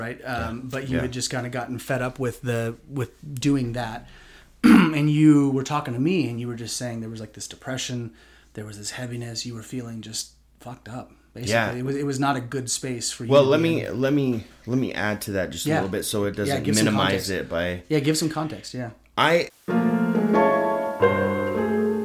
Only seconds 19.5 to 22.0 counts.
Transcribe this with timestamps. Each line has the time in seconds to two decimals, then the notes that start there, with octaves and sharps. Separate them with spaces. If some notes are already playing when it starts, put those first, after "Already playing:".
19.68 F3 A3 A#3 F4
20.14 G#3 A3
20.33 E4 C#5 D#5 F5 A5 C#6
21.00 G2 F#4 C5 G6
21.55 A3 G#4